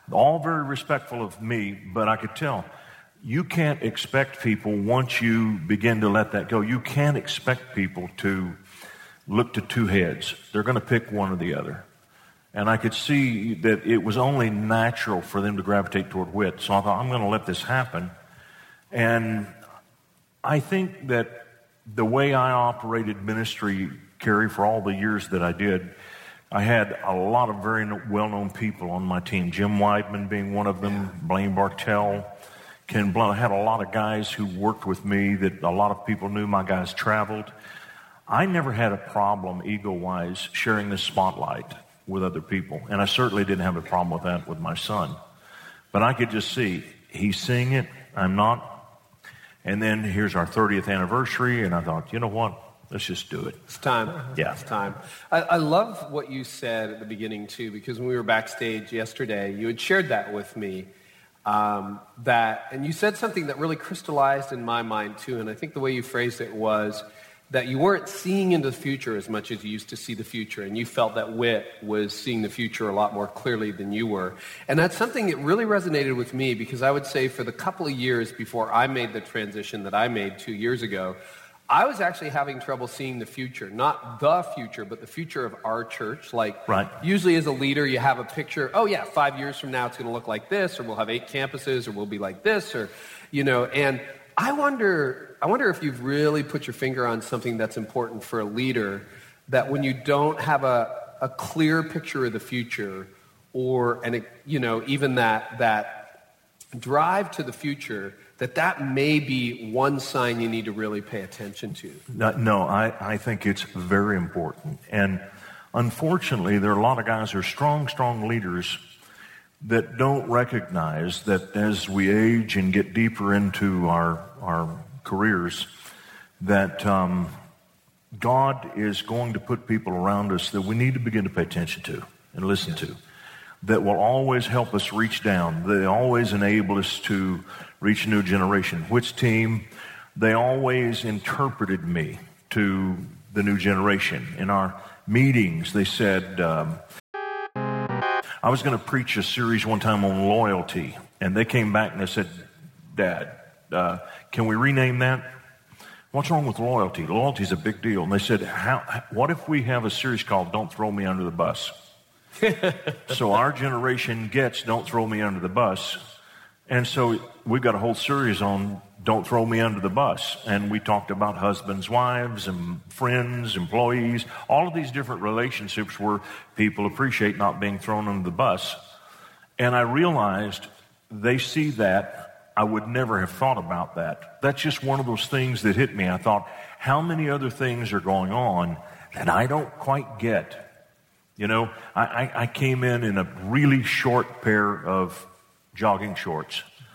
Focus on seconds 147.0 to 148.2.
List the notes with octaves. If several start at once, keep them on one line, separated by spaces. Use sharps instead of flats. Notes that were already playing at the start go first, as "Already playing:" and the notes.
G4 G#4
C3 G#3
B2 G3 A#3
F#4 G4 C5 D#5 G5 G#5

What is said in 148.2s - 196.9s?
I was going to preach a series one time on loyalty. And they came back and they said, Dad, uh, can we rename that? What's wrong with loyalty? Loyalty is a big deal. And they said, How, what if we have a series called Don't Throw Me Under the Bus? so our generation gets Don't Throw Me Under the Bus. And so we've got a whole series on Don't Throw Me Under the Bus. And we talked about husbands, wives, and friends, employees, all of these different relationships where people appreciate not being thrown under the bus. And I realized they see that. I would never have thought about that. That's just one of those things that hit me. I thought, how many other things are going on that I don't quite get? You know, I, I, I came in in a really short pair of jogging shorts